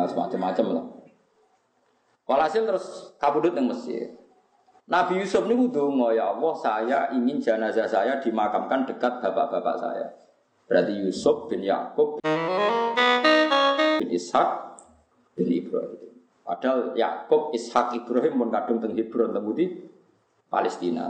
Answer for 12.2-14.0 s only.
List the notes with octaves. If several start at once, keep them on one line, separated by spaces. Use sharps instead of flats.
D#3
E3
F#3
G#3
A#3
B3
D#4
C#4
D#4